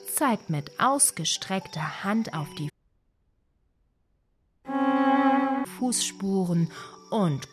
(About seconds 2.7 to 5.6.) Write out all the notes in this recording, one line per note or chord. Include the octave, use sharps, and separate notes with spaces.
C4 C#4